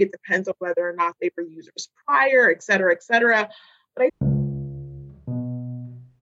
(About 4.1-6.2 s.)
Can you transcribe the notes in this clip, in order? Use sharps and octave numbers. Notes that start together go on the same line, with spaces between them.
C#2
B2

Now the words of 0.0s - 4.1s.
it depends on whether or not they were users prior, et cetera, et cetera. But I